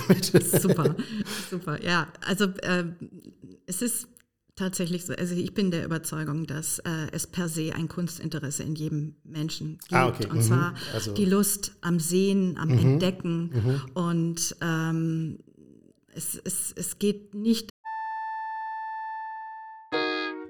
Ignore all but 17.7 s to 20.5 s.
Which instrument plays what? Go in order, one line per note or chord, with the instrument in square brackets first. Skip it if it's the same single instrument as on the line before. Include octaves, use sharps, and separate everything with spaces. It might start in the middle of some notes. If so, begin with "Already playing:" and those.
[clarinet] A5
[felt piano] D#4 F#4 A#4 [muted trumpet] G#4